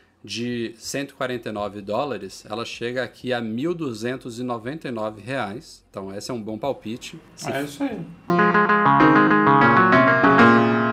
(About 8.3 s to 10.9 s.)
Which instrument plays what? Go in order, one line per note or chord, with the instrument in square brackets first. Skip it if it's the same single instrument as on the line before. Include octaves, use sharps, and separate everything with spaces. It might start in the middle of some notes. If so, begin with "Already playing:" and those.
Already playing: [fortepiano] F3
[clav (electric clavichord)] G#3
G#3
G#3
C#3
[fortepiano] D#3 [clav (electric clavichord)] C4
[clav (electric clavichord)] G#3
G#3
C#3
[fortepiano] A#2 [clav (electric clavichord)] C#4
[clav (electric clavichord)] F#3
[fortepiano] C3 [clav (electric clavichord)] C#4
[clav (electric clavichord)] A#3
[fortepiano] C#3 [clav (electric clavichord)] F#3
[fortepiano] A#2 [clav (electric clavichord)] A#3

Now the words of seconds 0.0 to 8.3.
de 149 dólares, ela chega aqui a 1.299 reais. Então esse é um bom palpite. Se É isso aí.